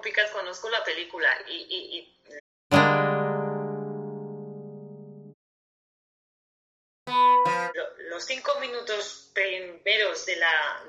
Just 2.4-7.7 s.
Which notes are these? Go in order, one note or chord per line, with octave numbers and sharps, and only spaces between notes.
D3 G3 G#3 A#3 D4
B3
F3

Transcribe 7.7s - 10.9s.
los cinco minutos primeros de la,